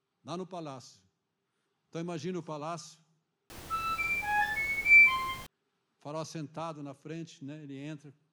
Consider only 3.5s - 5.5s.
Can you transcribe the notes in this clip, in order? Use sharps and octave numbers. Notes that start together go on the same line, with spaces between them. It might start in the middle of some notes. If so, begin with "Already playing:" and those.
E6
D7
G#5
A6
C#7
D7
C6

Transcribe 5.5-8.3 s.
o farol sentado na frente, né? ele entra